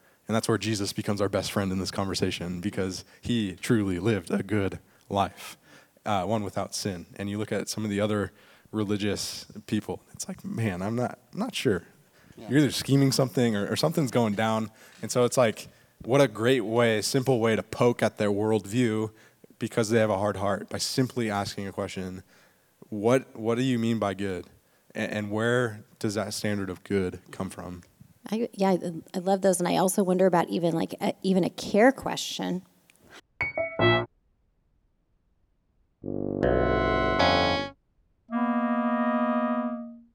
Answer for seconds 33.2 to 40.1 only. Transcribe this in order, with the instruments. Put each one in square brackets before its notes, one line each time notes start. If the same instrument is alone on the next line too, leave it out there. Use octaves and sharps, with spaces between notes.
[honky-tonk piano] C#7
E5
[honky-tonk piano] A#1 A#2 [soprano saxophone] E5
[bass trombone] G1
[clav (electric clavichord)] B1 [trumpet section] E5 F#5 C6
[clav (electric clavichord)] F2 [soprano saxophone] C#4
[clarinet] A#3 [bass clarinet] B3 [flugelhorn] D#5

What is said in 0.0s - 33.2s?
And that's where jesus becomes our best friend in this conversation because he truly lived a good life uh, one without sin. And you look at some of the other religious people it's like man i'm not i'm not sure. You're either scheming something or, or something's going down. And so it's like what a great way simple way to poke at their worldview because they have a hard heart by simply asking a question what what do you mean by good? And, and where does that standard of good come from? I, yeah, I, love those, and I also wonder about even like a, even a care question.